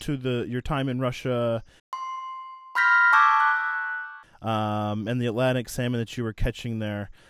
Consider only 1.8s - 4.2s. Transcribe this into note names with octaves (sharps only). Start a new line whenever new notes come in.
C6
B5 C6 F6 G6 A#6 B6
A5 C#6 D6 E6 G6 G#6
F#6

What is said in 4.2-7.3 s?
um, and the Atlantic salmon that you were catching there.